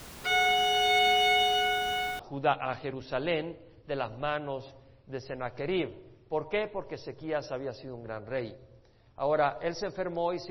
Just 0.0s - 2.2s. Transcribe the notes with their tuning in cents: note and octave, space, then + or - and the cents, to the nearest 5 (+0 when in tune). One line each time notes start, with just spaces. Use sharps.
G#4 +10 F#5 -15